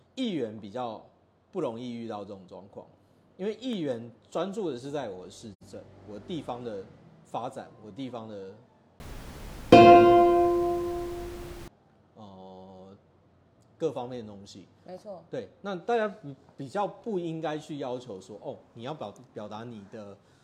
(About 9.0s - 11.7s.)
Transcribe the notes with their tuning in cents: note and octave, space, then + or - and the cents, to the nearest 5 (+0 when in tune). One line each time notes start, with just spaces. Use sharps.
F4 +0 C5 -20 F5 -10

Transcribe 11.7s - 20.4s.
呃各方面的东西。没错，对，那大家比比较不应该去要求说，哦，你要表表达你的